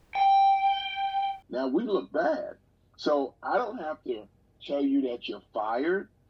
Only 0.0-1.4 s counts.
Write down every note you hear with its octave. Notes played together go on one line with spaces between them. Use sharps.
G5